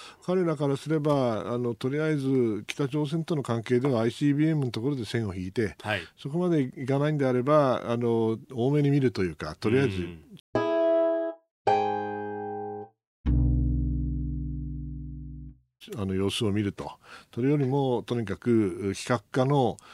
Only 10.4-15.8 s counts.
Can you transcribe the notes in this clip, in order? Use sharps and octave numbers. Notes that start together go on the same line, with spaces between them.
E4 G#4
G#2 G#4 G5
B1 D3